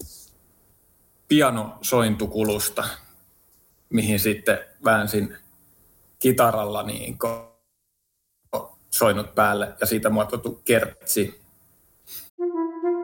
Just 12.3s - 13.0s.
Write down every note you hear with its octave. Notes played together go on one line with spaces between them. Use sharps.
F4
E4
F4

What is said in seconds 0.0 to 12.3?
pianosointukulusta, mihin sitten väänsin kitaralla niin soinut päälle ja siitä muotoiltu kertsi.